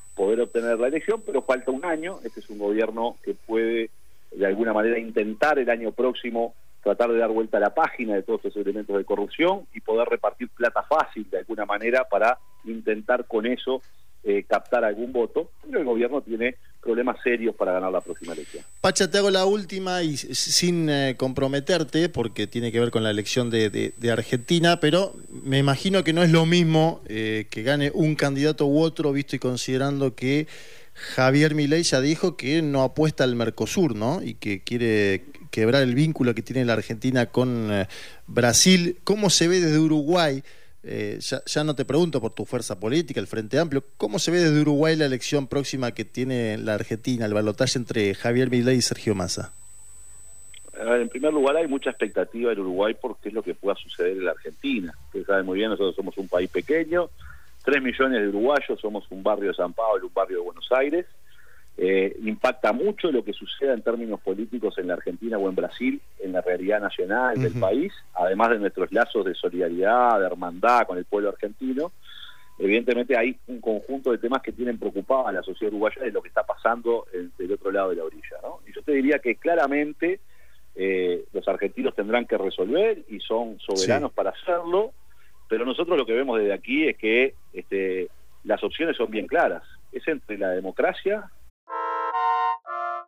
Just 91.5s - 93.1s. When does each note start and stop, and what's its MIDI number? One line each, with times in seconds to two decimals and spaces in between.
91.70 92.11 64
91.70 92.11 69
91.70 92.11 70
91.70 92.11 72
92.12 92.52 70
92.12 92.52 78
92.12 92.52 82
92.12 92.52 84
92.67 92.98 65
92.67 92.98 74
92.67 92.98 76
92.67 92.98 77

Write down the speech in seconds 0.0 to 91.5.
poder obtener la elección, pero falta un año. Este es un gobierno que puede, de alguna manera, intentar el año próximo tratar de dar vuelta a la página de todos esos elementos de corrupción y poder repartir plata fácil, de alguna manera, para intentar con eso eh, captar algún voto, pero el gobierno tiene problemas serios para ganar la próxima elección. Pacha, te hago la última y sin eh, comprometerte, porque tiene que ver con la elección de, Argentina, pero me imagino que no es lo mismo eh, que gane un candidato u otro, visto y considerando que Javier Milei ya dijo que no apuesta al Mercosur, ¿no? Y que quiere quebrar el vínculo que tiene la Argentina con Brasil. ¿Cómo se ve desde Uruguay? Eh, ya, no te pregunto por tu fuerza política, el Frente Amplio, ¿cómo se ve desde Uruguay la elección próxima que tiene la Argentina, el balotaje entre Javier Milei y Sergio Massa? en primer lugar, hay mucha expectativa en Uruguay porque es lo que pueda suceder en la Argentina. Ustedes saben muy bien, nosotros somos un país pequeño, tres millones de uruguayos, somos un barrio de San Pablo, un barrio de Buenos Aires, eh, impacta mucho lo que suceda en términos políticos en la Argentina o en Brasil, en la realidad nacional del país, además de nuestros lazos de solidaridad, de hermandad con el pueblo argentino. Evidentemente hay un conjunto de temas que tienen preocupada a la sociedad uruguaya de lo que está pasando del otro lado de la orilla. ¿no? Y yo te diría que claramente eh, los argentinos tendrán que resolver y son soberanos para hacerlo, pero nosotros lo que vemos desde aquí es que este, las opciones son bien claras. Es entre la democracia